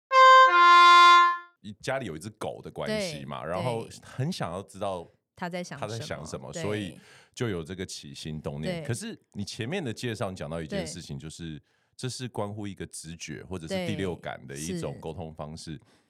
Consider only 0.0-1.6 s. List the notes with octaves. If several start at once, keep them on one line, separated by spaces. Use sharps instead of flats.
C5
F4